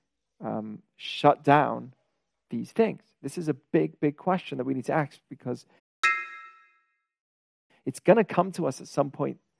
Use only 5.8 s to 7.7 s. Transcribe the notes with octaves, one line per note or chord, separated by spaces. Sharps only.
E6 G#6 A#6 C7 D#7 E7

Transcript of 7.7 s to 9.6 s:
it's going to come to us at some point